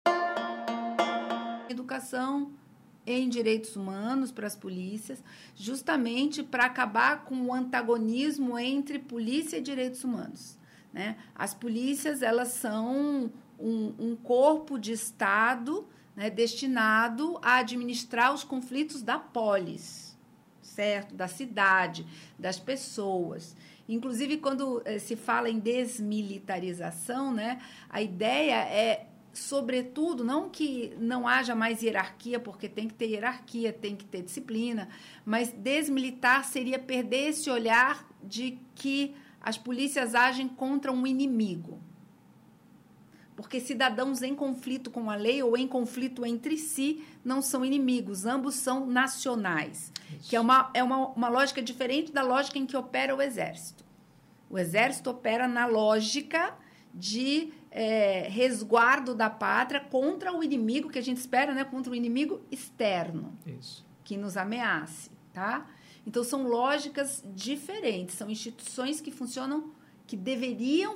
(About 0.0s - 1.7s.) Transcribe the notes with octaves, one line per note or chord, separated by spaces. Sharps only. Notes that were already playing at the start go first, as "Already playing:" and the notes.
F4 D5 F5
A#3
A#3
A#3 D5 F5
A#3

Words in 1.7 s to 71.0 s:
educação em direitos humanos para as polícias, justamente para acabar com o antagonismo entre polícia e direitos humanos. Né? As polícias elas são um, um corpo de Estado né, destinado a administrar os conflitos da polis, certo? Da cidade, das pessoas. Inclusive, quando eh, se fala em desmilitarização, né, a ideia é sobretudo, não que não haja mais hierarquia, porque tem que ter hierarquia, tem que ter disciplina, mas desmilitar seria perder esse olhar de que as polícias agem contra um inimigo. Porque cidadãos em conflito com a lei ou em conflito entre si não são inimigos, ambos são nacionais. Isso. Que é, uma, é uma, uma lógica diferente da lógica em que opera o exército. O exército opera na lógica de é, resguardo da pátria contra o inimigo que a gente espera, né? Contra o inimigo externo Isso. que nos ameace, tá? Então são lógicas diferentes, são instituições que funcionam, que deveriam